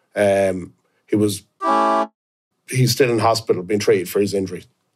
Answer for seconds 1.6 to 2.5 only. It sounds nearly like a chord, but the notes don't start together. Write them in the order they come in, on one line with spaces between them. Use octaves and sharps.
G4 E4 C#4 A3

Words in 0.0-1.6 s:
Um, he was